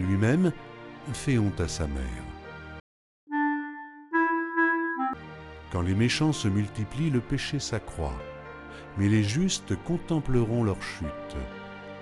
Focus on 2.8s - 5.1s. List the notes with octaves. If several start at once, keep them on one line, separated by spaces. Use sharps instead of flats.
D4
E4
E4
C4